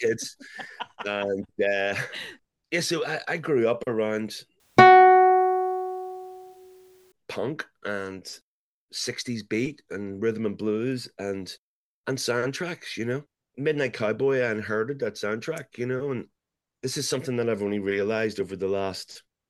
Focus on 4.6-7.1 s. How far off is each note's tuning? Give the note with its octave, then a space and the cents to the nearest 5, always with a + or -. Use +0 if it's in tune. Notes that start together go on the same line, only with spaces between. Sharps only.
F#4 +5